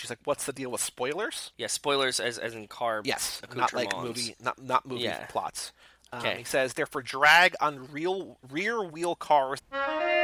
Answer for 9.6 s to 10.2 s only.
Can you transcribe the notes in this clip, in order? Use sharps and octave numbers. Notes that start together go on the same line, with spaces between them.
C#4
D#4
F4 D#5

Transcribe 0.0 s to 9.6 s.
She's like, what's the deal with spoilers? Yeah, spoilers as as in car. Yes, not like movie, not not movie Yeah. plots. Um, Okay. He says they're for drag on real rear wheel cars.